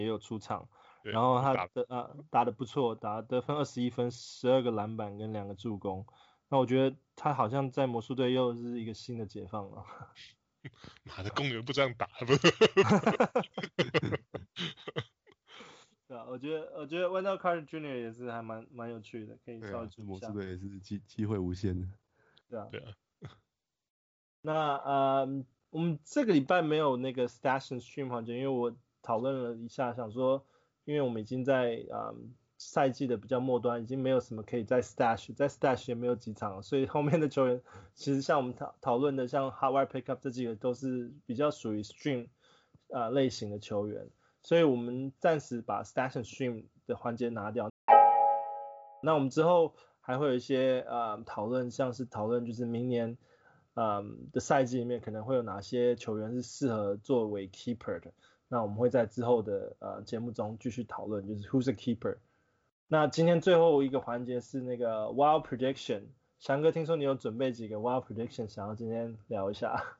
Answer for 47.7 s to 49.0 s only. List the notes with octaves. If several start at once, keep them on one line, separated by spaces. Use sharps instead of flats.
A#4 C#5 E5 G5 G#5 A#5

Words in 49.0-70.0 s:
那我们之后还会有一些呃讨论，像是讨论就是明年 呃的赛季里面可能会有哪些球员是适合作为 Keeper 的。那我们会在之后的呃节目中继续讨论，就是 Who's a Keeper。那今天最后一个环节是那个 Wild Prediction。翔哥，听说你有准备几个 Wild Prediction，想要今天聊一下？